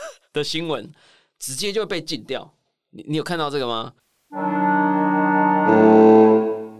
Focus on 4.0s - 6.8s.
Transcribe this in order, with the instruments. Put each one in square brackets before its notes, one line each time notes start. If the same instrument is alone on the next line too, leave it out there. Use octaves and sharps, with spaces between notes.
[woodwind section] D#3 F#3 D4
[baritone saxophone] A2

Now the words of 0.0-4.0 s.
的新闻，直接就会被禁掉。你你有看到这个吗？